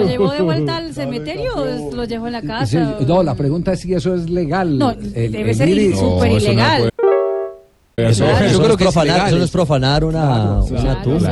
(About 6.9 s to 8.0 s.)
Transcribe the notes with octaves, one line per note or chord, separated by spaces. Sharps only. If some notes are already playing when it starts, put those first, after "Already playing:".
G4 A#4 C#5 E5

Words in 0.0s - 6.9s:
¿Lo llevó de vuelta al cementerio o lo llevó en la casa? no, la pregunta es si eso es legal. No, debe ser súper ilegal.